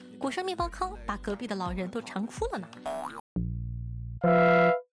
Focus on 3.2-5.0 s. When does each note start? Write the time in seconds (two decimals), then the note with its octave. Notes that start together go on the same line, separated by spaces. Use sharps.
3.36 A#1
4.24 F3 B4 E5 F5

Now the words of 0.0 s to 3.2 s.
裹上面包糠，把隔壁的老人都馋哭了呢。